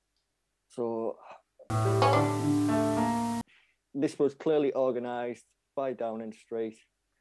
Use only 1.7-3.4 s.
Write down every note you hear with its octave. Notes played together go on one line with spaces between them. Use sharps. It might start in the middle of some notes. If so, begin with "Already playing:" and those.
Already playing: A2 B3
G3
C#4
D3 D4
D3
A3
A#3